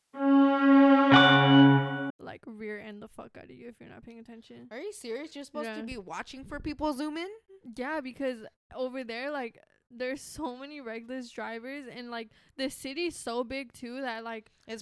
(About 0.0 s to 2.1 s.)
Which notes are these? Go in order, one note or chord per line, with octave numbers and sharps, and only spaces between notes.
C#4
C#3 F#5 D6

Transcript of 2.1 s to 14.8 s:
like rear end the fuck out of you if you're not paying attention. Are you serious? You're supposed Yeah. to be watching for people zoom in? Yeah, because over there, like, there's so many reckless drivers, and like the city's so big too that like It's